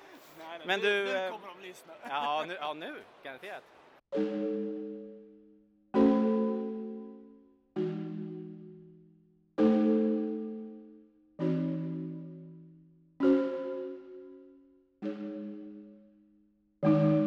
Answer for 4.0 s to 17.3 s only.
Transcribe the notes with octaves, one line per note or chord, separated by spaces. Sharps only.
G#3 D#4 A4 C#5
A3 C#4 F#4 A4 C5
E3 G#3 D#4 F#4
A3 D#4 A4 C5
E3 C4 D#4 F#4 C#5
C#4 F#4 C5
G#3 D#4 G#4 C#5
D#3 G#3 D#4